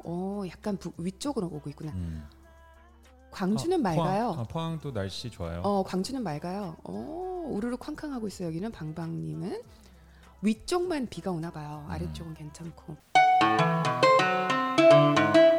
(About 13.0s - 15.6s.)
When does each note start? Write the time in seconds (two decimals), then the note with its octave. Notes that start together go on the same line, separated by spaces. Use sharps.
13.15 F#5
13.41 A2
13.59 E3
13.85 B2
14.03 C5
14.19 F#3
14.50 C4
14.78 E4
14.90 D3
15.16 G#2
15.34 E4